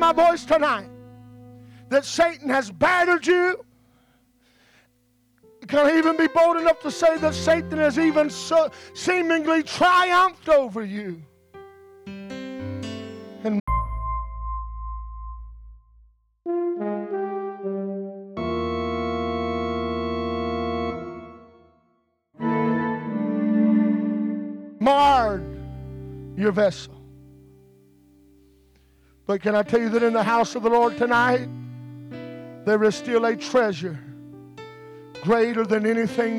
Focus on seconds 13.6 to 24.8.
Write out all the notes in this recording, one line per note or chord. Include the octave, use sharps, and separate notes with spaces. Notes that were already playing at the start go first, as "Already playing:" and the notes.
A1 C6
F4
G#3
G4
G3
E2 A#3 F4 E5 C#6
D#3 A#3 E4 A4 B4
G3 A3 D4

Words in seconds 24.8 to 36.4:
marred your vessel? But can I tell you that in the house of the Lord tonight, there is still a treasure greater than anything